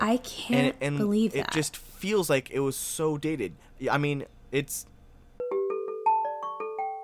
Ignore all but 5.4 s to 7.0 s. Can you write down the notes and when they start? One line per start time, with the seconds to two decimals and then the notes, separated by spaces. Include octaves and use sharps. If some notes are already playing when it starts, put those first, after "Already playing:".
Already playing: B4
5.51 G4
5.70 A4
5.88 A4
6.06 A5
6.25 D5
6.43 C#6
6.60 A4
6.79 G5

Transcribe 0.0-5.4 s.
I can't and believe it that. just feels like it was so dated. I mean, it's